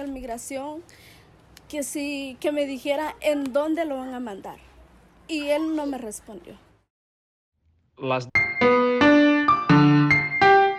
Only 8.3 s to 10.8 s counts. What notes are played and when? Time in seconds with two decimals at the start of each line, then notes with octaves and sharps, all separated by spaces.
8.35 C7
8.61 B3
9.01 D4
9.48 D6
9.69 D3
10.11 C7
10.41 G4